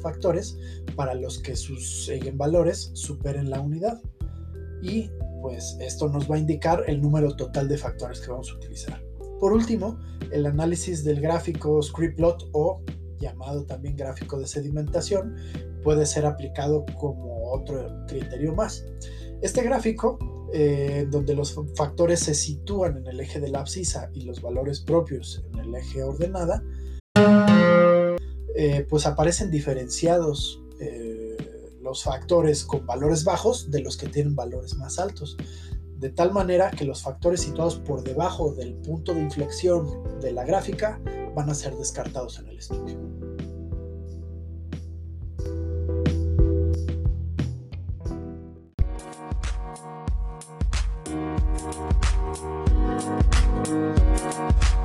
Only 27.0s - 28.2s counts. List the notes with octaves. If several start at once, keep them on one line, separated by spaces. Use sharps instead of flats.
G#3
F3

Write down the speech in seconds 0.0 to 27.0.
factores para los que sus valores superen la unidad. Y pues esto nos va a indicar el número total de factores que vamos a utilizar. Por último, el análisis del gráfico script-plot o llamado también gráfico de sedimentación puede ser aplicado como otro criterio más. Este gráfico, eh, donde los factores se sitúan en el eje de la abscisa y los valores propios en el eje ordenada,